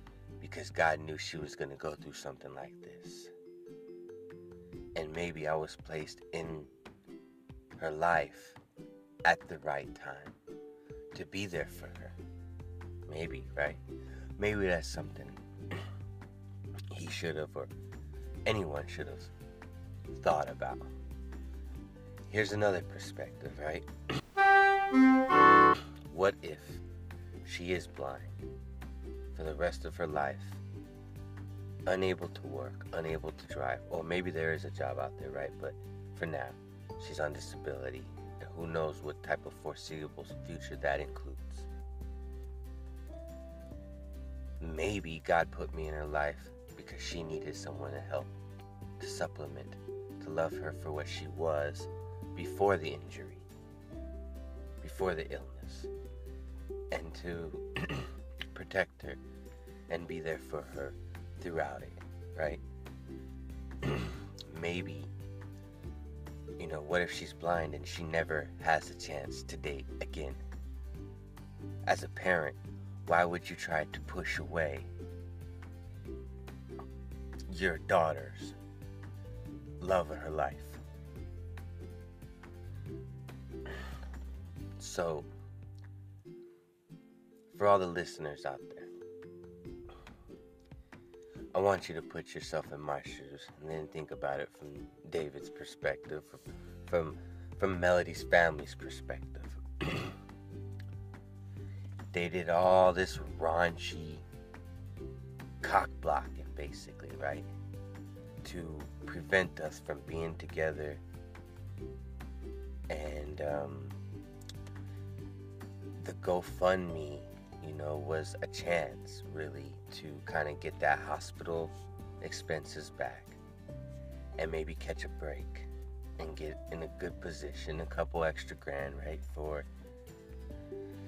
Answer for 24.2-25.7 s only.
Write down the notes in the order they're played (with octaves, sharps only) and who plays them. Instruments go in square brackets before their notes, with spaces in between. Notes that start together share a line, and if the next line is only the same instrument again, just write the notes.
[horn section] G4
C4
G2 E3 D4 F#4 A4 C6